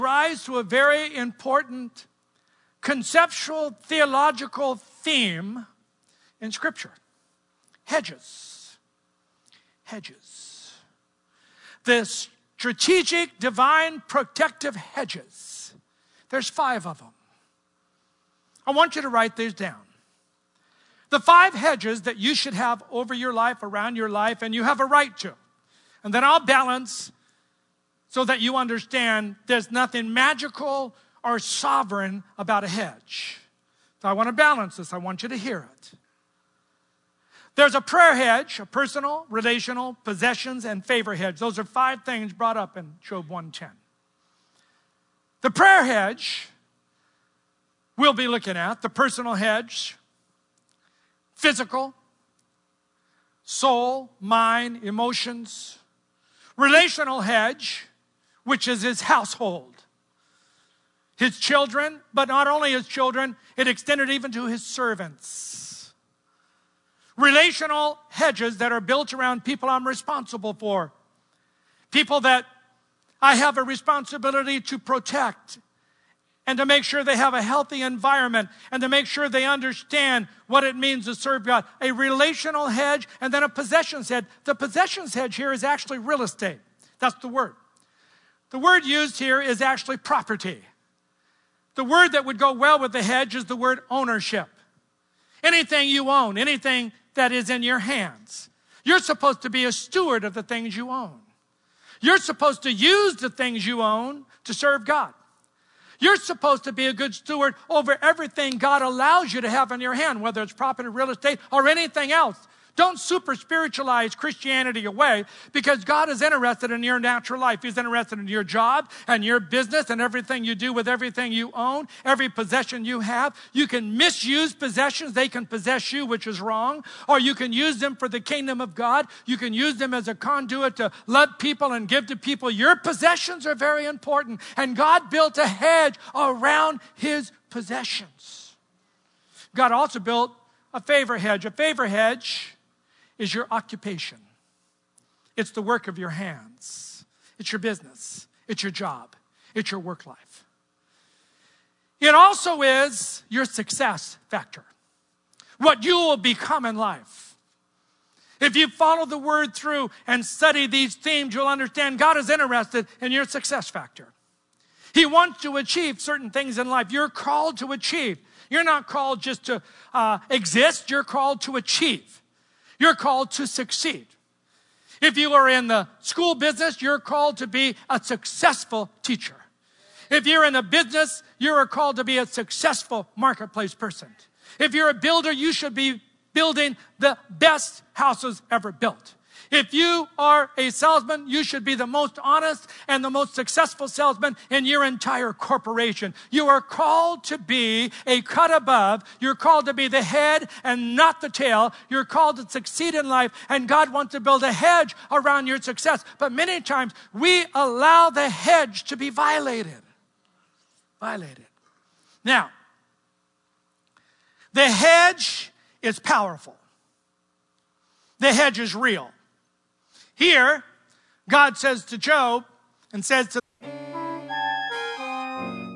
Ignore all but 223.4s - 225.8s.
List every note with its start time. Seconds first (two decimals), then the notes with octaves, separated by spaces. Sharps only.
223.62 C#3 D4
223.93 E4
224.30 G5 A5 G#6
224.70 A#4 G5 G#5 C6
224.99 C4 D#6
225.36 F#2 A#2